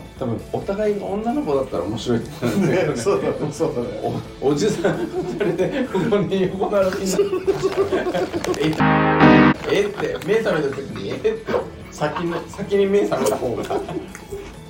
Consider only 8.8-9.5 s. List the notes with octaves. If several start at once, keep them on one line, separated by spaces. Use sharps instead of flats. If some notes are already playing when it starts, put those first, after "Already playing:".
Already playing: D#2 D#3 G#3 C4 D#4
D#2 D3 G3 B3 D#4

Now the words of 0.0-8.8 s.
多分お互いの女の子だったら面白いってなるんだけどねそうだねそうだね。おおじさん二人でここに横並びに。なって